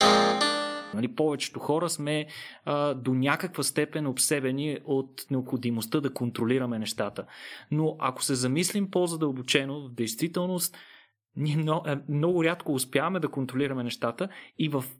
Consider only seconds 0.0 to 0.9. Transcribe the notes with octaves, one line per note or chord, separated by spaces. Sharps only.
A#2 F3 G#3 C4
D4